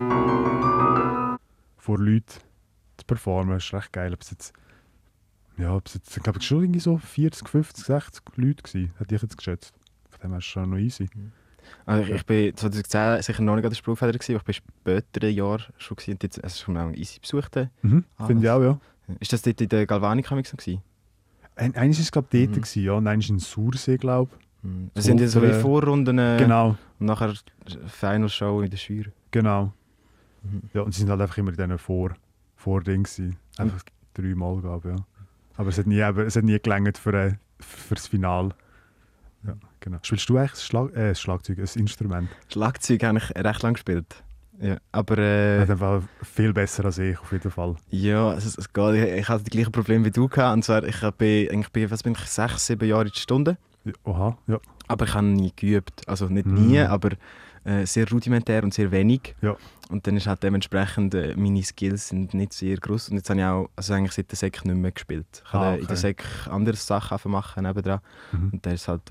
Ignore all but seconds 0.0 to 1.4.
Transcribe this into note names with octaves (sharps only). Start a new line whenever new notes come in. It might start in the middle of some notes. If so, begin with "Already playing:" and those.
Already playing: B2
C2 C#6
C2 C6
C2 C#6
B2 D6
C2 D#6
B3 E6
D#6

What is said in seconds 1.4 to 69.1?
vor Leuten zu performen. Das ist recht geil. Ob es jetzt, ja, ob es jetzt, ich glaube, es schon irgendwie so 40, 50, 60 Leute gewesen, hätte ich jetzt geschätzt. Von dem her ist es schon noch easy. Also ich, ich bin 2010 sicher noch nicht an der Sprungfeder aber ich bin später Jahr schon gewesen und jetzt, also schon mal easy besucht. Mhm, Ah, Finde ich auch, ja. Ist das dort in der Galvanik noch gewesen? Ein, eines war es, glaube ich, dort, Mhm. gewesen, ja, und eines in Sursee, glaube Mhm. Das sind ja so wie äh, Vorrunden ich. äh, Genau, und nachher Final Show in der Schür. genau. Mhm. Ja, und sie sind halt einfach immer in diesen Vor Vording gewesen. Einfach dreimal, glaube ich, ja. Aber es hat nie, aber es hat nie gelangt für, äh, für das Finale. Ja, genau. Spielst du eigentlich das, Schlag äh, das Schlagzeug, ein Instrument? Schlagzeug habe ich recht lang gespielt. Ja, aber Er äh, ist einfach viel besser als ich, auf jeden Fall. ja, es, es geht. Ich, ich hatte die gleichen Probleme wie du gehabt. Und zwar, ich bin, eigentlich bin, was bin ich, sechs, sieben Jahre in die Stunde. Ja, Oha, ja. Aber ich habe nie geübt. Also nicht Mhm. nie, aber äh, sehr rudimentär und sehr wenig. Ja. Und dann ist halt dementsprechend, äh, meine Skills sind nicht sehr groß. Und jetzt habe ich auch, also eigentlich seit der Sek nicht mehr gespielt. Ich Ah, habe in okay. der Sek andere Sachen machen nebendran. Mhm. Und da war es halt